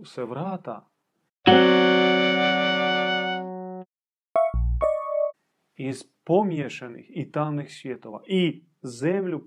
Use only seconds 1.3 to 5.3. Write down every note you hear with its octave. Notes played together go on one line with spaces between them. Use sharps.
F#3 C4 F#4 D5 F#5
E5 F5 C#6
A#1
D5 D#5 C#6